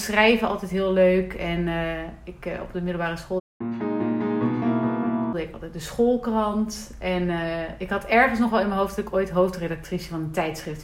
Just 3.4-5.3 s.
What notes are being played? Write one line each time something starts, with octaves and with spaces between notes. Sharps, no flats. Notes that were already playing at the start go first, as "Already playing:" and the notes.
A#2
G#3 D#4
A#2
G#3 D#4
B2
A#3 E4
B2
A#3 E4